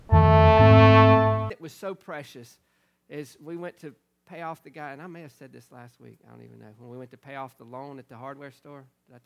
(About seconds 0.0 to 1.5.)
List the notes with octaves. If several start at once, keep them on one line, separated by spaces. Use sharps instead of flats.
F2 D#3 A3 A5
G#2 C4 A5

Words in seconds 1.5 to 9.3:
that was so precious is we went to pay off the guy, and I may have said this last week. I don't even know. When we went to pay off the loan at the hardware store, did I